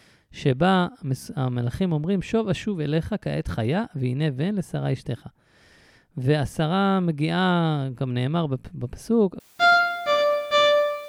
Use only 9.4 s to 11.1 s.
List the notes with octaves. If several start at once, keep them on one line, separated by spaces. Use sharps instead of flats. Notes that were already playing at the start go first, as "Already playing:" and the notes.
F5
D5
D5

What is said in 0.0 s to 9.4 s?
שבה המלאכים אומרים, שוב אשוב אליך כעת חיה, והנה בן לשרה אשתך. והשרה מגיעה, גם נאמר בפסוק,